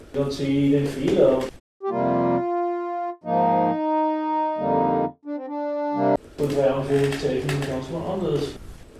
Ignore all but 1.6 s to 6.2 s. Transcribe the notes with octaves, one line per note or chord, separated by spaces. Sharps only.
G4
F2 C3 G3 A#3 F4
G#2 F3 A#3 D#4
F2 D3 G3 A#3
D4
C4
D4
C3 G3 A#3